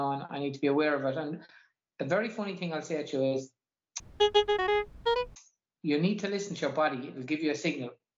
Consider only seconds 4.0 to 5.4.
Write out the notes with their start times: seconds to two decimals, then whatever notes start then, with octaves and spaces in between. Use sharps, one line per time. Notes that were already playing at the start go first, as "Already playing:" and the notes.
4.20 G#4
4.35 G#4
4.48 G#4
4.58 F#4
4.68 G#4
5.06 A#4
5.16 B4